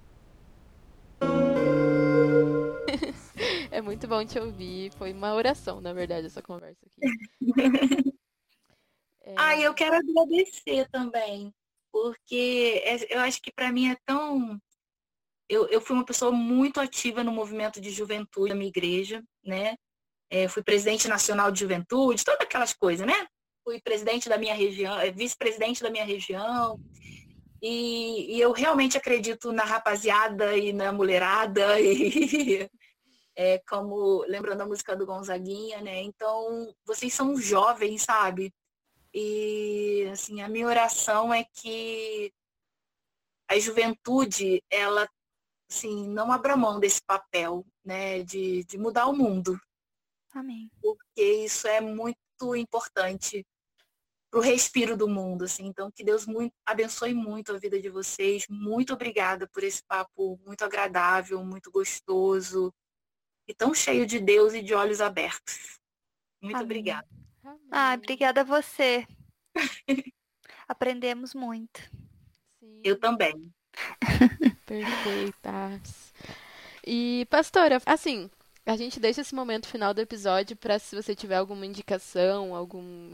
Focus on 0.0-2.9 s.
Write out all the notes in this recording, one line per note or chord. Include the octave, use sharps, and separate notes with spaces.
E2 C#4
D3 A#4 C5